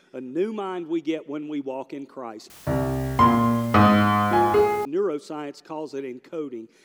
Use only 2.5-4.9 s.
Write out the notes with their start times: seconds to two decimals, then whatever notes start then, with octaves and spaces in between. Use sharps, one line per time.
2.67 C2
3.19 A#2 C6
3.74 G#2 D#6
4.31 F4 G#5
4.54 G#4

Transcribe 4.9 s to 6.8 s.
Neuroscience calls it encoding.